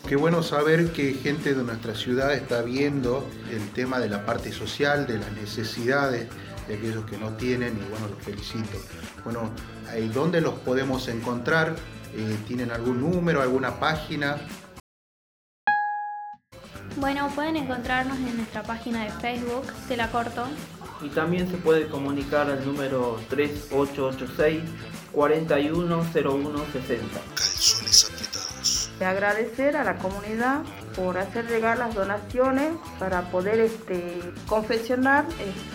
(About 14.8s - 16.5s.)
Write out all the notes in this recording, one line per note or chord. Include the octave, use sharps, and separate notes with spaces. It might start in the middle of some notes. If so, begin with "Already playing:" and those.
G#5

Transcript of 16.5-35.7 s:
Bueno, pueden encontrarnos en nuestra página de Facebook, te la corto. Y también se puede comunicar al número 3886 410160. Calzones apretados. De agradecer a la comunidad por hacer llegar las donaciones para poder este, confeccionar eh,